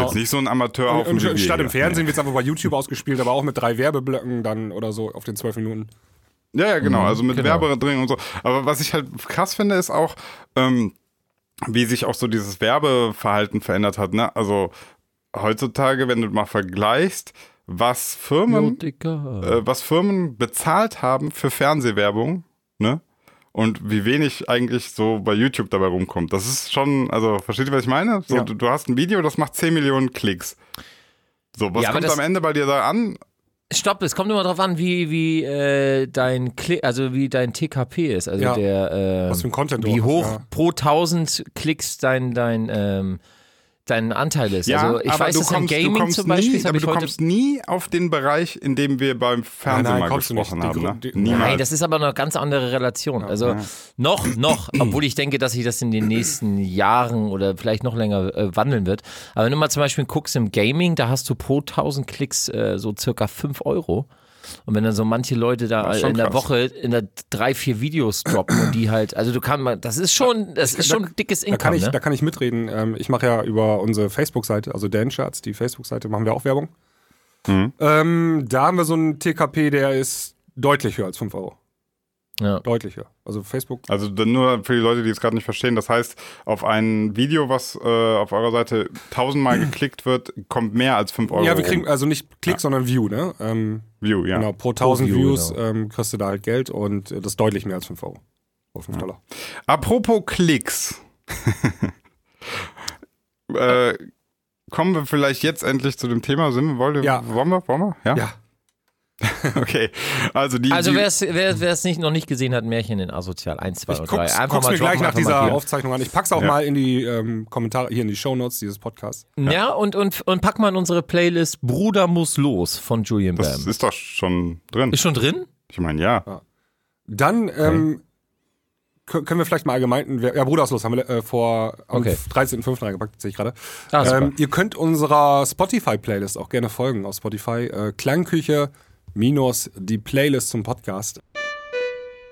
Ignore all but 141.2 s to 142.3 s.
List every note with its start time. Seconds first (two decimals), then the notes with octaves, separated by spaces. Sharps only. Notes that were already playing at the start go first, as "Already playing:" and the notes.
141.36 D5
141.73 B4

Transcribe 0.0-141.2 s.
Jetzt nicht so ein und wie wir statt im. Fernsehen wird es einfach bei YouTube ausgespielt, aber auch mit drei Werbeblöcken dann oder so auf den zwölf Minuten. Ja, ja, genau. Also mit genau. Werbe drin und so. Aber was ich halt krass finde, ist auch, ähm, wie sich auch so dieses Werbeverhalten verändert hat. Ne? Also heutzutage, wenn du mal vergleichst, was Firmen, äh, was Firmen bezahlt haben für Fernsehwerbung, ne? Und wie wenig eigentlich so bei YouTube dabei rumkommt. Das ist schon, also versteht ihr, was ich meine? So, Ja. du, du hast ein Video, das macht 10 Millionen Klicks. So, was Ja, kommt das- am Ende bei dir da an? Stopp, es kommt immer drauf an, wie, wie äh, dein Klick, also wie dein TKP ist. Also Ja. der äh, Was für ein Content wie hoch hast, ja. pro 1000 Klicks dein, dein, ähm, dein Anteil ist. Ja, also ich aber weiß, du dass kommst, im du Gaming kommst zum Beispiel, nie, aber du kommst nie auf den Bereich, in dem wir beim Fernsehen Nein, nein, mal gesprochen haben. Ne? Nein, das ist aber eine ganz andere Relation. Also noch, noch, obwohl ich denke, dass sich das in den nächsten Jahren oder vielleicht noch länger äh, wandeln wird. Aber wenn du mal zum Beispiel guckst im Gaming, da hast du pro 1000 Klicks äh, so circa 5 Euro. Und wenn dann so manche Leute da schon in der krass. Woche in der drei, vier Videos droppen und die halt, also du kannst mal, das ist schon, das ist schon ein dickes Da Income, kann ich, ne? da kann ich mitreden. Ähm, ich mache ja über unsere Facebook-Seite, also Dan Charts, die Facebook-Seite, machen wir auch Werbung. Mhm. Ähm, da haben wir so einen TKP, der ist deutlich höher als 5 Euro. Ja. Deutlich höher. Also Facebook. Also dann nur für die Leute, die es gerade nicht verstehen, das heißt, auf ein Video, was äh, auf eurer Seite tausendmal geklickt wird, kommt mehr als 5 Euro. Ja, wir kriegen also nicht Klick, sondern View, ne? Ähm, View, ja. Genau, pro 1000 View, Views genau. ähm, kriegst du da halt Geld und äh, das ist deutlich mehr als 5 Euro. Oder 5 Dollar. Apropos Klicks. äh, kommen wir vielleicht jetzt endlich zu dem Thema? Sind wir, wollen, wir- Ja. wollen wir? Wollen wir? Ja. Ja. Okay. Also die. Also wer es wer, nicht, noch nicht gesehen hat, Märchen in Asozial 1, 2 Ich und 3. guck's, Einfach guck's mir gleich nach dieser. Aufzeichnung an. Ich pack's auch Ja. mal in die ähm, Kommentare, hier in die Shownotes dieses Podcasts. Ja, und, und, und pack mal in unsere Playlist Bruder muss los von Julian das Bam. ist doch schon drin. Ist schon drin? Ich meine, ja. Dann ähm, kö- können wir vielleicht mal allgemein, ja, Bruderslos haben wir äh, vor am Okay. 13.05. reingepackt, sehe ich gerade. Ah, ähm, ihr könnt unserer Spotify-Playlist auch gerne folgen auf Spotify. Äh, Klangküche minus die Playlist zum Podcast.